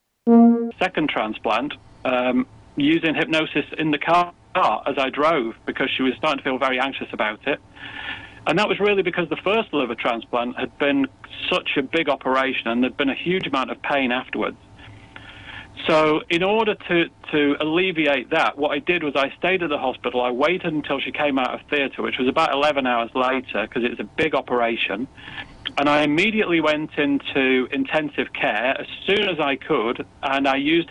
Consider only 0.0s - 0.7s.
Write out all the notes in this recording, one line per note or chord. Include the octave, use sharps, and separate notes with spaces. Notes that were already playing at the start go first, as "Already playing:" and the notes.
A#3